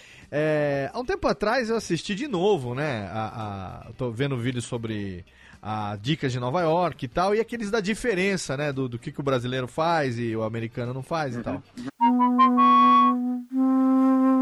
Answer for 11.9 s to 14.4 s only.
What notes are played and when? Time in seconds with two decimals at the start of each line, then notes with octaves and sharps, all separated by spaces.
12.01 B3 A#5
12.20 B5
12.39 C6
12.57 C#6
13.52 C4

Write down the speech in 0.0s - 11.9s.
É, há um tempo atrás eu assisti de novo, né? A, a- tô vendo vídeo sobre a Dicas de Nova York e tal, e aqueles da diferença, né? Do, do que, que o brasileiro faz e o americano não faz e tal.